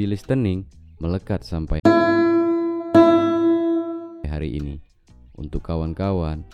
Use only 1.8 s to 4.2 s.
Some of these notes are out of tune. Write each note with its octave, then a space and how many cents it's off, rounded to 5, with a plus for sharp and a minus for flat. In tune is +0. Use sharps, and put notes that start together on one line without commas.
E4 +35
E4 +25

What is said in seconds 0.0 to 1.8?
listening melekat sampai